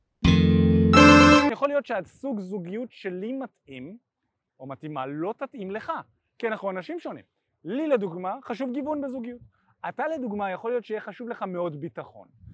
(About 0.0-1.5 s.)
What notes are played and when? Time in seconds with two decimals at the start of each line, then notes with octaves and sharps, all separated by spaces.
0.24 F2 D#3 A3
0.93 D4 C5 E6